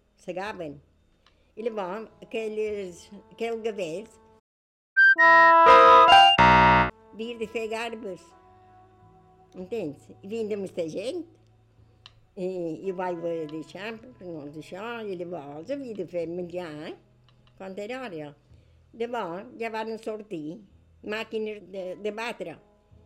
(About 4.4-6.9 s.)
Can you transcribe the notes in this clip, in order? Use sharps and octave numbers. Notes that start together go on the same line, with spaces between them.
G6
E4 A#6
A#4 C5 B5 D#6
F5 G5 F7
B1 A#5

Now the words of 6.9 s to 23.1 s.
havien de fer garbes, entens? I havien de mestar gent. I, i ho vaig deixar, perquè no és això, i llavors havia de fer menjar, eh? quan era hora. Llavors ja van sortir màquines de, de batre,